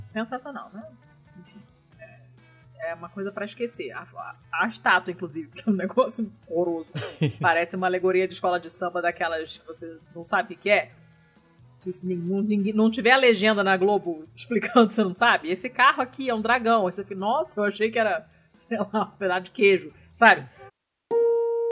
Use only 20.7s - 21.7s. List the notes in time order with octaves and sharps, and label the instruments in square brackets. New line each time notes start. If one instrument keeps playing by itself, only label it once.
[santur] A#4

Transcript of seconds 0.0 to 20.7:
Sensacional, né? Enfim. É, é uma coisa pra esquecer. A, a, a estátua, inclusive, que é um negócio horroroso. Parece uma alegoria de escola de samba daquelas que você não sabe o que que é. Que se nenhum, ninguém, não tiver a legenda na Globo explicando, você não sabe. Esse carro aqui é um dragão. Aí você fica, nossa, eu achei que era, sei lá, um pedaço de queijo, sabe?